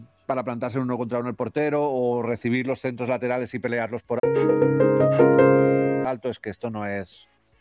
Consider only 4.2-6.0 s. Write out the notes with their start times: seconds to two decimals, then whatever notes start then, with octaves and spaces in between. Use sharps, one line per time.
4.23 C#3 A#4
4.36 G#4
4.42 G#3 D#4
4.49 A#4
4.61 C#3 A#4
4.80 G#3 D#4 C5
5.00 C#3 D#5
5.19 G#3 C#4 F4 A#4
5.39 C#3 C5